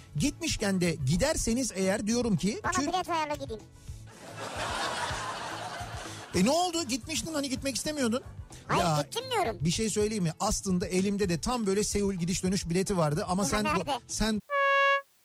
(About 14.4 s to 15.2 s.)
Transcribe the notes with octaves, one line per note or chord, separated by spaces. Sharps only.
C#5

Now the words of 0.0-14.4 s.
Gitmişken de giderseniz eğer diyorum ki. Bana Türk- bilet ayarla gideyim. E ne oldu? Gitmiştin hani gitmek istemiyordun. Hayır, gittim diyorum. Bir şey söyleyeyim mi? Aslında elimde de tam böyle Seul gidiş dönüş bileti vardı ama Ama sen do- sen